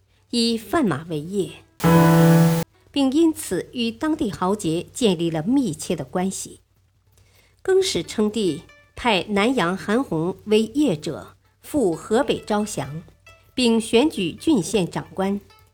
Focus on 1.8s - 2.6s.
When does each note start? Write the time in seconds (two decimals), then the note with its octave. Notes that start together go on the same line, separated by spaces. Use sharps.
1.84 D3 E3